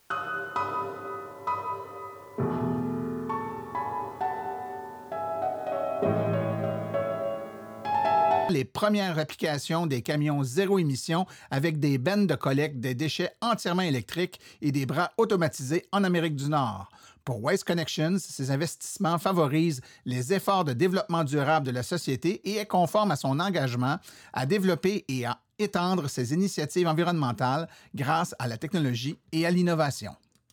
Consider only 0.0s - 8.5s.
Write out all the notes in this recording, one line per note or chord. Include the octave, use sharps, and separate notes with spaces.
D#6 F#6
B5 D#6
B5 D#6
E2 B2 A3
A5 C#6
G#5 B5
F#5 A5
E5 G#5
D#5 F#5
D#5
C#5 E5
A2 E3 G#3 D#5
C#5
D#5
C#5 E5
G#5
A5
E5 G#5
F#5 A5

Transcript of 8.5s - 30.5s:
les premières applications des camions zéro émission avec des bennes de collecte des déchets entièrement électriques et des bras automatisés en Amérique du Nord. Pour Waste Connections, ces investissements favorisent les efforts de développement durable de la société et est conforme à son engagement à développer et à étendre ses initiatives environnementales grâce à la technologie et à l'innovation.